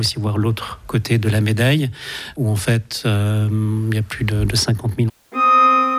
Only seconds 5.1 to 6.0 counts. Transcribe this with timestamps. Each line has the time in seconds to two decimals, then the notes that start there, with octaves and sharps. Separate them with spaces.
5.32 C4 D#6